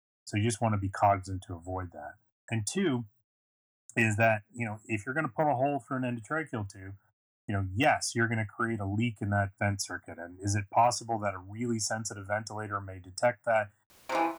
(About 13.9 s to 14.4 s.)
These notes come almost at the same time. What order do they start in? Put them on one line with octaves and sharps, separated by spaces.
C3 F3 E3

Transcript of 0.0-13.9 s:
So you just want to be cognizant to avoid that. And two, is that you know if you're going to put a hole through an endotracheal tube you know yes you're going to create a leak in that vent circuit and is it possible that a really sensitive ventilator may detect that